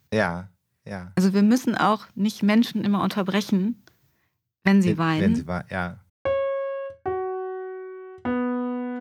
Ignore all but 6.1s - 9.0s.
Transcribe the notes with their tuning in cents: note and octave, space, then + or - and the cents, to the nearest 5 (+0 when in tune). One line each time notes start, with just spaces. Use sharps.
C#5 -25
F#4 +20
B3 +0